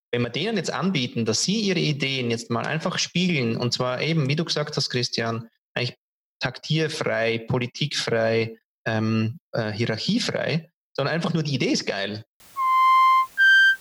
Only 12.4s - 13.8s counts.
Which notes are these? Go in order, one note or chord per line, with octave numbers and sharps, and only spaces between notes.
C6
G6